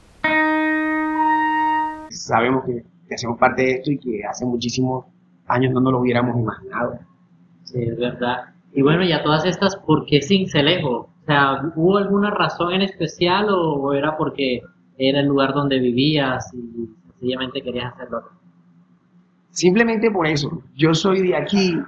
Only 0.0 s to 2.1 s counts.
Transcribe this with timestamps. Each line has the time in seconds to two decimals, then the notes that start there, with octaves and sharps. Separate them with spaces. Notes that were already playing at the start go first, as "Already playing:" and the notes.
0.24 D#4
1.15 A#5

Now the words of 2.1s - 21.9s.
sabemos que, hacemos parte de esto y que hace muchísimos años no nos lo hubiéramos imaginado. Sí, es verdad. Y bueno, ya todas estas, ¿por qué Cincelejo? O sea, ¿hubo alguna razón en especial o era porque era el lugar donde vivías y sencillamente querías hacerlo Simplemente por eso. Yo soy de aquí